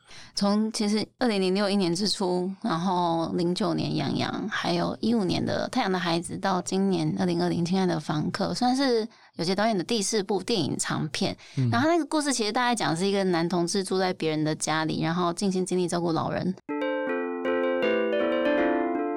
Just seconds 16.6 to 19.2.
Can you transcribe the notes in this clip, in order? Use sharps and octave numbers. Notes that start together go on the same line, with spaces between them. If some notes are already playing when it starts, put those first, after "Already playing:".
D4 A4
C5
C4 F4 A4
C4 F4 A4 C5
C5
A3 E4 G4 B4
D5
B3 E4 A4 C5
C5
D4 D5
C4 E4 F4 A4 F5
D4 A4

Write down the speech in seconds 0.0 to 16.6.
从其实二零零六一年之初，然后零九年杨洋，还有一五年的《太阳的孩子》，到今年二零二零《亲爱的房客》，算是有些导演的第四部电影长片。然后那个故事其实大概讲是一个男同志住在别人的家里，然后尽心尽力照顾老人，